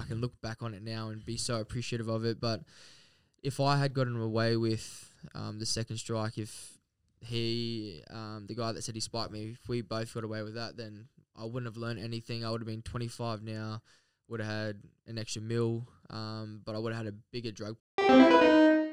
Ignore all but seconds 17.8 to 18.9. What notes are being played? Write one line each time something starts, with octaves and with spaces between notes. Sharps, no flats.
G4
C4
E4
B4
D#4